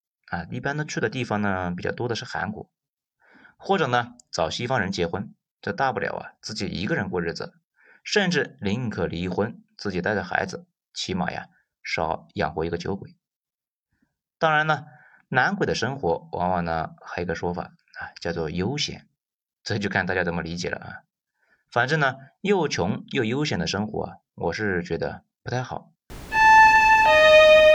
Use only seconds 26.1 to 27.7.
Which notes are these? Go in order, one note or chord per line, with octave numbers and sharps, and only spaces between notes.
A5
D#5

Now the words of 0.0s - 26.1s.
啊，一般呢去的地方呢比较多的是韩国。或者呢，找西方人结婚，这大不了啊，自己一个人过日子，甚至宁可离婚，自己带着孩子，起码呀，少养活一个酒鬼。当然呢，男鬼的生活往往呢，还有一个说法啊，叫做悠闲，这就看大家怎么理解了啊。反正呢，又穷又悠闲的生活，我是觉得不太好，